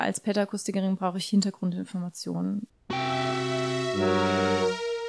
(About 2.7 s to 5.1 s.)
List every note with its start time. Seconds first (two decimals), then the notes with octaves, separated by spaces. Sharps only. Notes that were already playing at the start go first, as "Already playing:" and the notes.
2.91 C3 F#4 E5 G5
3.94 G2 F#3 A#4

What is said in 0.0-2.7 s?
als Pädagogustikerin brauche ich Hintergrundinformationen.